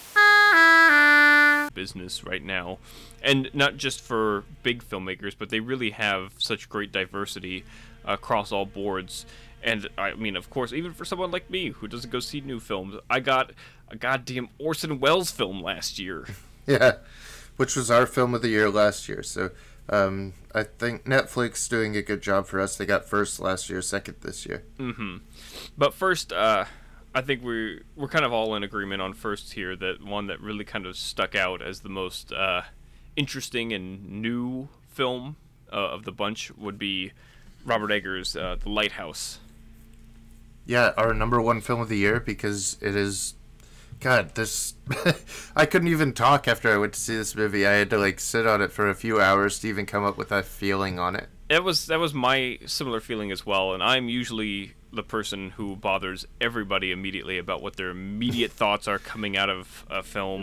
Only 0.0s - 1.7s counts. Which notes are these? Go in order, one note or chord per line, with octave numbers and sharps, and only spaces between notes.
G#4
E4
D4